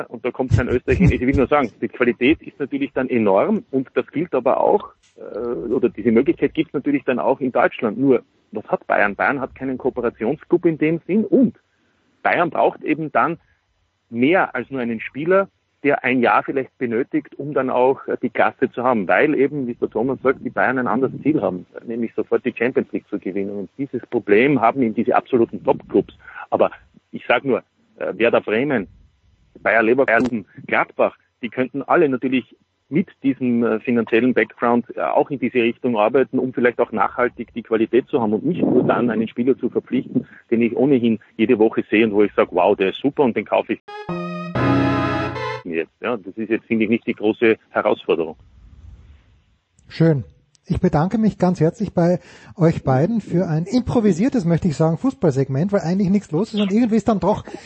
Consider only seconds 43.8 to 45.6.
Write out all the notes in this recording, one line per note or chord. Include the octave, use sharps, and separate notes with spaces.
G#4
F3 D#5
C#2 F#2 B2 D#4 E4 G#4
A4 B4 C5